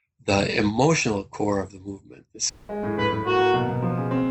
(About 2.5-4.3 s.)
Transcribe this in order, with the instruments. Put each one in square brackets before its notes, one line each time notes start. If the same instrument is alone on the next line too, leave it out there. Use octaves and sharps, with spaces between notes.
[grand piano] G#3
A2
[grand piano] A2 [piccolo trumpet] B4
[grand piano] A2
[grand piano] A#3 [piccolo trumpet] F#4
[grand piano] A#3
B2
B2
F3
C#3
C4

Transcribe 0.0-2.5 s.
the emotional core of the movement, this